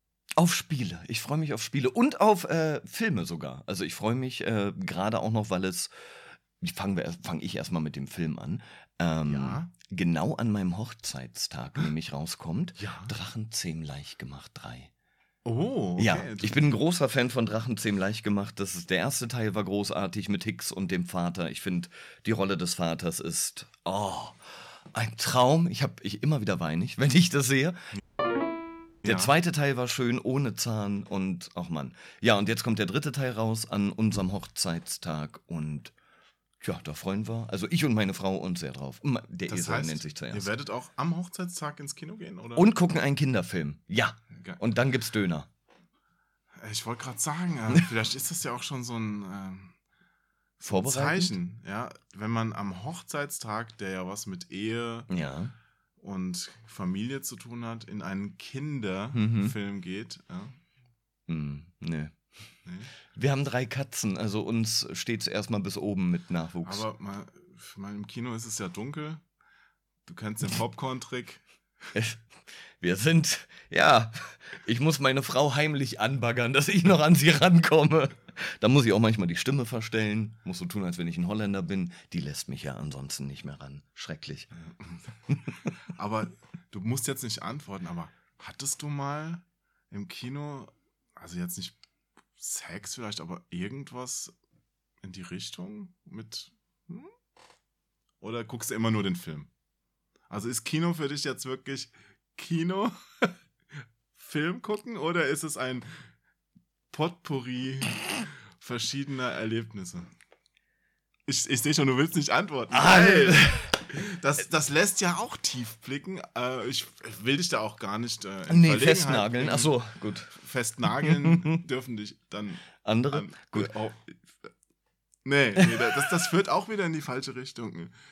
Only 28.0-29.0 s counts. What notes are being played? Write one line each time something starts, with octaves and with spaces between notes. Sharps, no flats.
D5
F4
A#4
C#4
E4